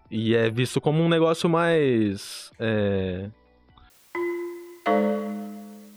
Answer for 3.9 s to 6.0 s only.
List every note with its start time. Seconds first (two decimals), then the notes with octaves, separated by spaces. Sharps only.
4.15 F4
4.86 G#3 D#4 A4 C5 D5 F5